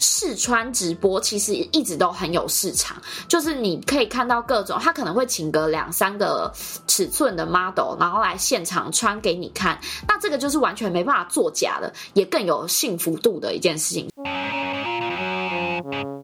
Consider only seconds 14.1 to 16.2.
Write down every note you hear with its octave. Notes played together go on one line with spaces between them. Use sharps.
C#4
F2
F#2
G#2
A#2 C#4
F#2
G#2
A#2 F4
A#2
F2
F#2 F#3
F3
C#3
G#2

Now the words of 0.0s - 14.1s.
试穿直播其实一直都很有市场，就是你可以看到各种，他可能会请个两三个 尺寸的 model，然后来现场穿给你看。那这个就是完全没办法作假的，也更有幸福度的一件事情。